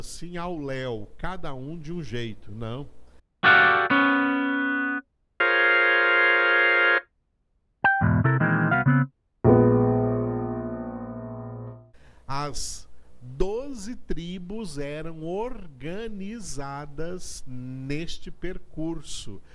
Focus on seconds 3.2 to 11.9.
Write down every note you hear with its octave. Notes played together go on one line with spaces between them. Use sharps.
F#4 G4 A4 D5 F5 F#5
B3 C#4
F4 G#4 A#4 C5 C#5 F5
G5
E2 G#2 B2
C3 E4 A4 A#4
A#2 D#3 E3 G#3 C4
C2 B3 F#4 F5
C#3 B3 C4
A#1 G#3 B3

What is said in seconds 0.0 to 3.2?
assim ao léu, cada um de um jeito, não.